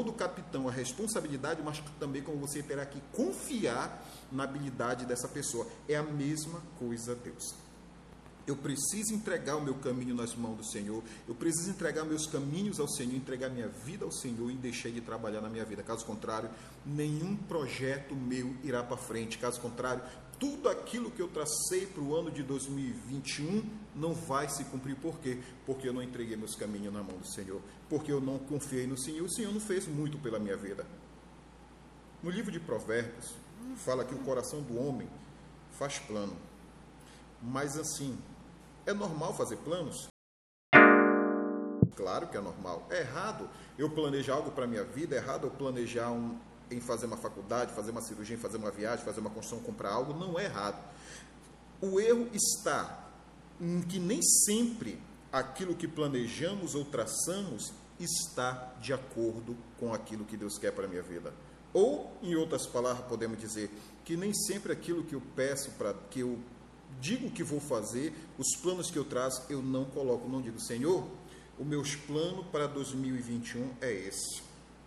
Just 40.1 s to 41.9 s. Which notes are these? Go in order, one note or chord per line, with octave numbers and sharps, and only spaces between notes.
G#3 A#3 D4 F#4 D#5 F5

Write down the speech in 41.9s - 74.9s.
Claro que é normal. É errado eu planejar algo para a minha vida? É errado eu planejar um, em fazer uma faculdade, fazer uma cirurgia, fazer uma viagem, fazer uma construção, comprar algo? Não é errado. O erro está em que nem sempre aquilo que planejamos ou traçamos está de acordo com aquilo que Deus quer para a minha vida. Ou, em outras palavras, podemos dizer que nem sempre aquilo que eu peço para que eu digo que vou fazer, os planos que eu traço, eu não coloco, não digo, Senhor, o meu plano para 2021 é esse.